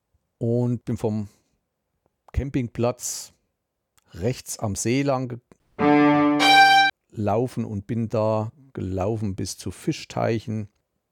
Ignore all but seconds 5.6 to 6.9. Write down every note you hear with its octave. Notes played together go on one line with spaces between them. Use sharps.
D3
G5